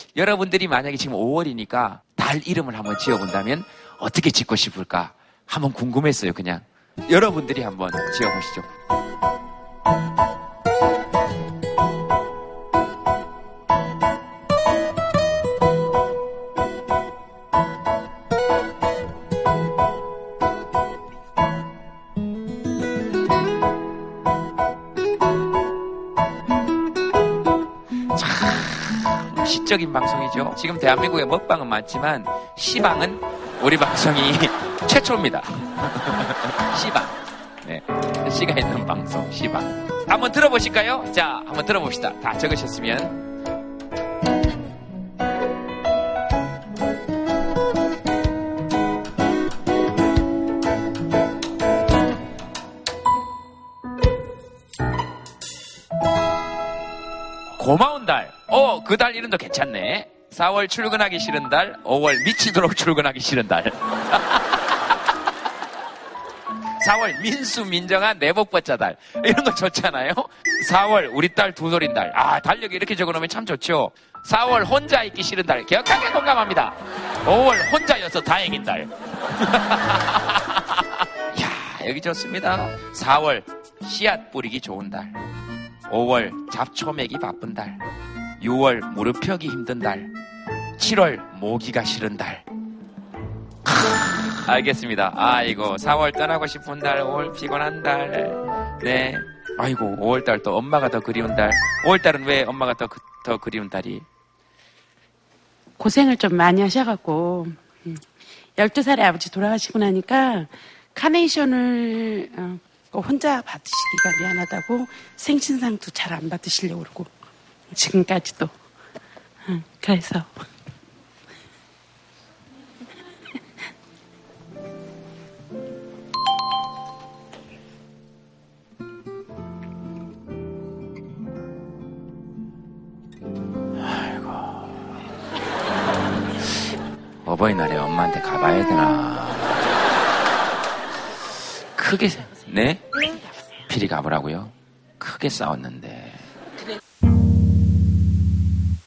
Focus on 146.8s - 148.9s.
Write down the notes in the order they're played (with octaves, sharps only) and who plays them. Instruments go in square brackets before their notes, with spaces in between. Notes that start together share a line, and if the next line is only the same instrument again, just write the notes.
[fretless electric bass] E2 G2 A#3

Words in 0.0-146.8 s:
여러분들이 만약에 지금 5월이니까 달 이름을 한번 지어본다면 어떻게 짓고 싶을까? 한번 궁금했어요, 그냥. 여러분들이 한번 지어보시죠. 참 시적인 방송이죠. 지금 대한민국에 먹방은 많지만 시방은 우리 방송이 최초입니다. 시방. 네. 씨가 있는 방송, 시방. 한번 들어보실까요? 자, 한번 들어봅시다. 다 적으셨으면. 어, 그 달 이름도 괜찮네. 4월 출근하기 싫은 달, 5월 미치도록 출근하기 싫은 달. 4월 민수 민정한 내복버자 달. 이런 거 좋잖아요. 4월 우리 딸 두돌인 달. 아, 달력에 이렇게 적어놓으면 참 좋죠. 4월 혼자 있기 싫은 달. 기억하게 공감합니다. 5월 혼자여서 다행인 달. 야 여기 좋습니다. 4월 씨앗 뿌리기 좋은 달. 5월 잡초 매기 바쁜 달. 6월 무릎 펴기 힘든 달. 7월 모기가 싫은 달. 알겠습니다. 아이고, 4월 떠나고 싶은 달, 5월 피곤한 달. 네. 아이고, 5월 달 또 엄마가 더 그리운 달. 5월 달은 왜 엄마가 더, 그- 더 그리운 달이? 고생을 좀 많이 하셔갖고 음, 12살에 아버지 돌아가시고 나니까 카네이션을 어, 그 혼자 받으시기가 미안하다고 생신상도 잘 안 받으시려고 그러고 지금까지도 음, 그래서 어버이날에 엄마한테 가봐야 되나. 크게, 네? 필히 가보라고요? 크게 싸웠는데.